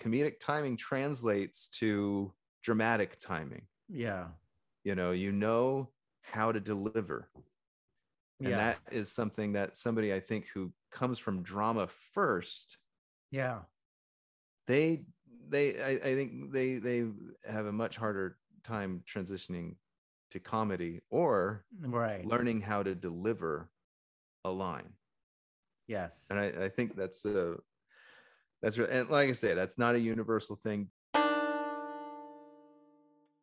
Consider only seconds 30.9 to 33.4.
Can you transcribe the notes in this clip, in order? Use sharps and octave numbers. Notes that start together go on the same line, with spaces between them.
D#3 D4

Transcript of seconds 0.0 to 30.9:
comedic timing translates to dramatic timing Yeah. you know you know how to deliver and Yeah. that is something that somebody i think who comes from drama first yeah. they they I, I think they they have a much harder time transitioning to comedy or Right. learning how to deliver a line Yes. and i, I think that's a that's re- and like i say that's not a universal thing